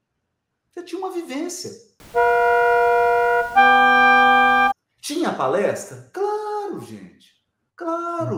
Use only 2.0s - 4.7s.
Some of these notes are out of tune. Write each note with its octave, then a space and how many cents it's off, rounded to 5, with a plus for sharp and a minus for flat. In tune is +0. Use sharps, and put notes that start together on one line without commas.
B4 -45 F5 +0
B3 +10 G5 +20 D6 +20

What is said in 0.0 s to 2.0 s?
Você tinha uma vivência.